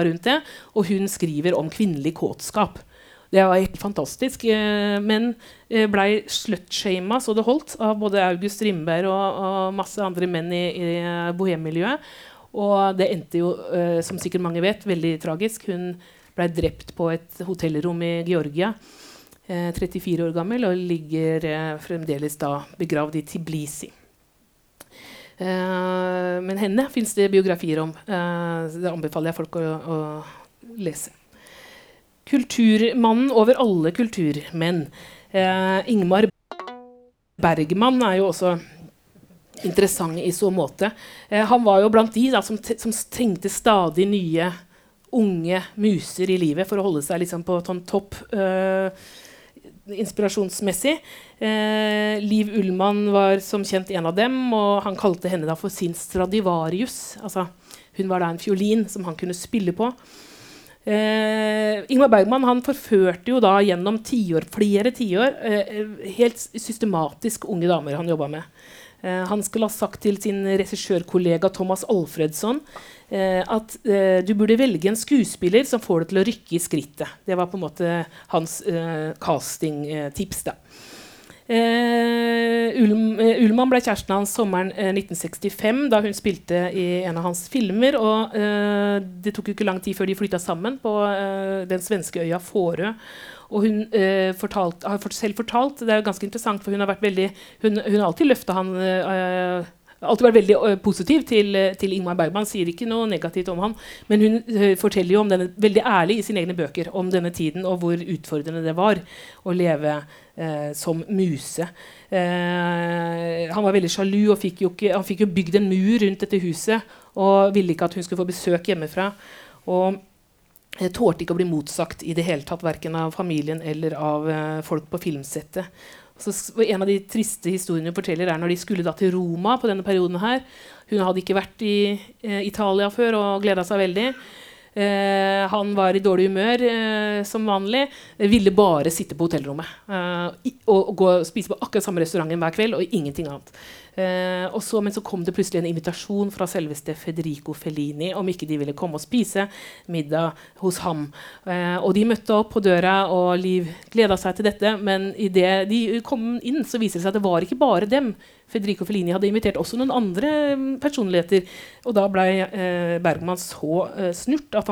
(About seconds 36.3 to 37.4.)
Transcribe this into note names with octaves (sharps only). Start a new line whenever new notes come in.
F4
F#3
B3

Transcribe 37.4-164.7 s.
Bergman er jo også interessant i så måte. Eh, han var jo blant de da, som, som, trengte stadig nye unge muser i livet for å holde seg liksom, på sånn topp eh, inspirasjonsmessig. Eh, Liv Ullmann var som kjent en av dem, og han kalte henne da for sin Stradivarius. Altså, hun var da en fiolin som han kunne spille på. Eh, eh, Ingmar Bergman han forførte jo da gjennom tiår, flere tiår eh, helt systematisk unge damer han jobba med. Eh, han skulle ha sagt til sin regissørkollega Thomas Alfredsson eh, at eh, du burde velge en skuespiller som får deg til å rykke i skrittet. Det var på en måte hans eh, castingtips. da. Uh, Ulm, uh, Ullmann ble kjæresten hans sommeren uh, 1965, da hun spilte i en av hans filmer. Og det tok jo ikke lang tid før de flytta sammen på den svenske øya Fårö. Og hun fortalt, har selv fortalt Det er jo ganske interessant, for hun har vært veldig Hun, hun har alltid løfta han alltid vært veldig positiv til, til, Ingmar Bergman. Sier ikke noe negativt om han, men hun forteller jo om denne, veldig ærlig i sine egne bøker om denne tiden og hvor utfordrende det var å leve uh, som muse. han var veldig sjalu og fikk jo ikke, han fikk jo bygd en mur rundt dette huset og ville ikke at hun skulle få besøk hjemmefra. Og jeg tålte ikke å bli motsagt i det hele tatt, verken av familien eller av folk på filmsettet. Så en av de triste historiene hun forteller, er når de skulle da til Roma på denne perioden. her. Hun hadde ikke vært i eh, Italia før og gleda seg veldig. Eh, han var i dårlig humør eh, som vanlig. Ville bare sitte på hotellrommet eh, og, og, og spise på akkurat samme restauranten hver kveld og ingenting annet. Eh, og så, men så kom det plutselig en invitasjon fra selveste Federico Fellini om ikke de ville komme og spise middag hos ham. Eh, og de møtte opp på døra, og Liv gleda seg til dette. Men idet de kom inn, så viser det seg at det var ikke bare dem. Federico Fellini hadde invitert også noen andre mm, personligheter. Og da ble eh, Bergman så eh, snurt at